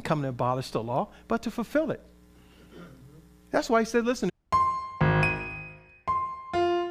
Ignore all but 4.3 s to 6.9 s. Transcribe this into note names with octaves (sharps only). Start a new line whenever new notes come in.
C6
G#1
D#7
C6
F4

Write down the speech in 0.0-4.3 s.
come to abolish the law, but to fulfill it. That's why he said, Listen,